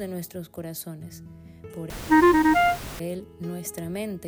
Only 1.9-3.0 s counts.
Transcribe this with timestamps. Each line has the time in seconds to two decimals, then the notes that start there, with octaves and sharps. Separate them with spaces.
2.11 D#4
2.22 F4
2.33 D#4
2.44 D#4
2.55 F5